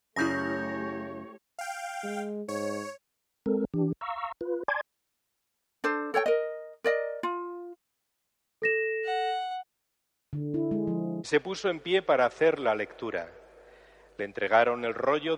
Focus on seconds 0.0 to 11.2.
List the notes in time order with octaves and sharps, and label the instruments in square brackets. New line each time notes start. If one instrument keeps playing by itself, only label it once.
[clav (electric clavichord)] F#2 C#3 [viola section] A3 G4 C#5 [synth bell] E4 G6 A#6
[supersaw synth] F5 G5
[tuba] G#3
[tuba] G#2 [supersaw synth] C#5
[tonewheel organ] G#3 C4 A4 A#4
E3 D4 G4
F5 A#5 C#6 E6
F4 B4
D5 G#5 A5 C6 D6 G#6
[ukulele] D4 A4 C5
A4 C#5 F#5 G5
A#4 D#5
A#4 D5 D#5
F4
[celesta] A4 A#6 E7
[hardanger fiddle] F#5
[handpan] D3
E4
G#3
F3